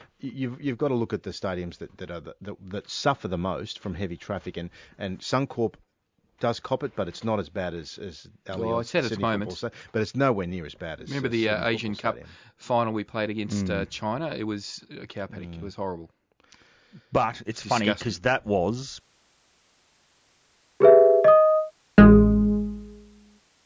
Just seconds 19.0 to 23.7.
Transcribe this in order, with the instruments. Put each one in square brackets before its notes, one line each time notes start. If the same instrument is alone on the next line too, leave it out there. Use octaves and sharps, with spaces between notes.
[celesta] G4 G#4 B4 E5
D#5 D#6
[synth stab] A1 G#3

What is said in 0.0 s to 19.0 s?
you've you've got to look at the stadiums that that are the, that, that suffer the most from heavy traffic, and and Suncorp does cop it, but it's not as bad as as Allianz Well, it's had its moments. But it's nowhere near as bad as. Remember the uh, Asian Cup Stadium. final we played against uh, Mm. China? It was a cow paddock. It was horrible. But it's funny because that was.